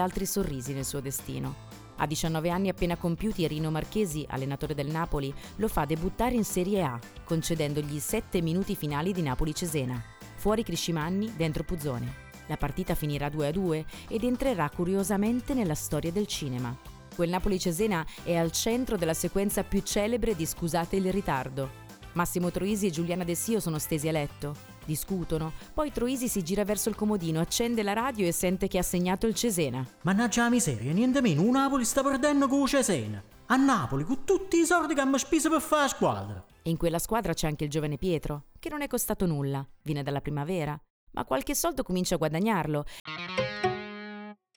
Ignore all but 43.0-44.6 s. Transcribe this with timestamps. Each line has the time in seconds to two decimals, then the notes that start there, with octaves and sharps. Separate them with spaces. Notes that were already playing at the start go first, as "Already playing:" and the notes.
43.07 D#3
43.18 F3
43.28 F#3
43.38 G#3 C5
43.64 F#4